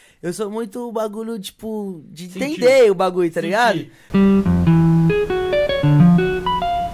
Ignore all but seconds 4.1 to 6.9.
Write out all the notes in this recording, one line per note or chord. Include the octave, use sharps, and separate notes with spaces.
G3
F2
E3
G#4
F#4
D5
C#5
D3
F3
F#4
B5
F5